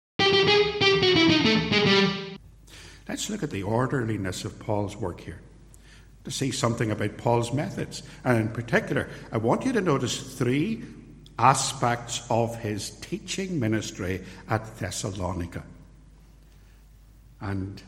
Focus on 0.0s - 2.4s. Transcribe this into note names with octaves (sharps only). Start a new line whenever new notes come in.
G4
G4
G#4
G4
F#4
E4
D#4
A3
G#3
G3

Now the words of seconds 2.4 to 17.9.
Let's look at the orderliness of Paul's work here to see something about Paul's methods. And in particular, I want you to notice three aspects of his teaching ministry at Thessalonica. And